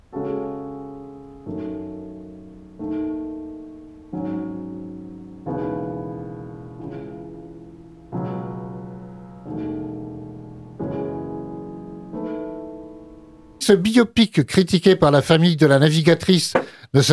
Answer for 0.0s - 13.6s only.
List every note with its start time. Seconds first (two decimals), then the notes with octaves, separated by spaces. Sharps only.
0.13 C#3 G#3 C#4 F#4 A4
1.46 F#2 D#3 A3
2.79 D#2 D#3 A3
4.13 G#1 G#2 F#3 C#4
5.46 E1 D#2 C#3 E3 B3
6.79 C#2 C#3 E3
8.12 C#2 B2 F#3
9.46 E1 D#2 D#3 A3
10.79 F#1 F#2 E3 G#3 C#4
12.13 D#3 A3 E4 B4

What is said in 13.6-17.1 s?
ce biopic critiqué par la famille de la navigatrice ne se